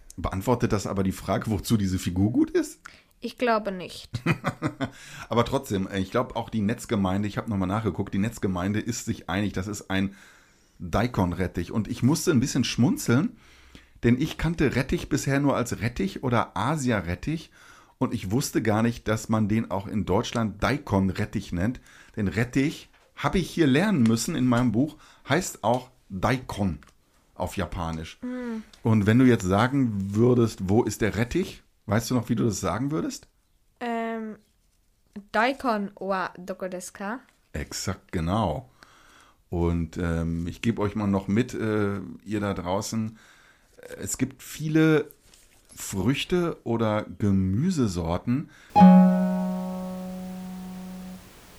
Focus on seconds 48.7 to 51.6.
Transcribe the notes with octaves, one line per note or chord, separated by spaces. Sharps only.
F#3 D#5 G#5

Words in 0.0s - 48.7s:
beantwortet das aber die Frage, wozu diese Figur gut ist? Ich glaube nicht. Aber trotzdem, ich glaube auch die Netzgemeinde, ich habe nochmal nachgeguckt, die Netzgemeinde ist sich einig, das ist ein Daikon-Rettich. Und ich musste ein bisschen schmunzeln, denn ich kannte Rettich bisher nur als Rettich oder Asia-Rettich und ich wusste gar nicht, dass man den auch in Deutschland Daikon-Rettich nennt. Denn Rettich, habe ich hier lernen müssen in meinem Buch, heißt auch Daikon auf Japanisch. Und wenn du jetzt sagen würdest, wo ist der Rettich, weißt du noch, wie du das sagen würdest? ähm, Daikon wa doko desu ka? Exakt, genau. Und ähm, ich gebe euch mal noch mit, äh, ihr da draußen, es gibt viele Früchte oder Gemüsesorten,